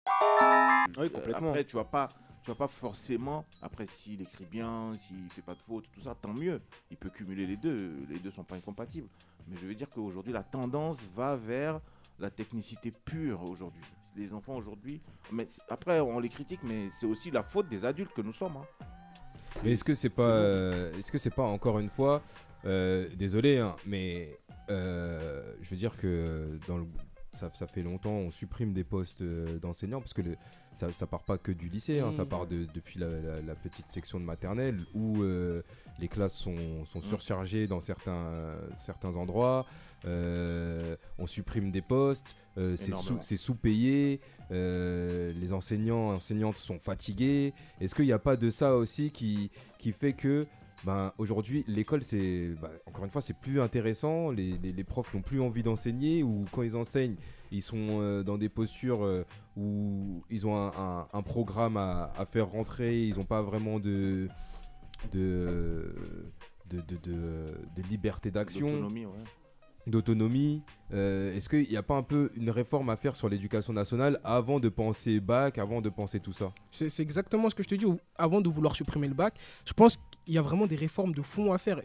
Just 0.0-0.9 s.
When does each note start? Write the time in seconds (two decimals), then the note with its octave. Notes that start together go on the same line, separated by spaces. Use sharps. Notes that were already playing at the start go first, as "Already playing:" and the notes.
0.07 F#5 G5 B5 C#6 D6
0.21 G#4 D#5 E5 A5
0.37 C4 G#5 A#5 B5 E6 A6
0.51 G#5 B5 D#6 A6 A#6
0.68 C6 D6 D#6 G#6 A6 C7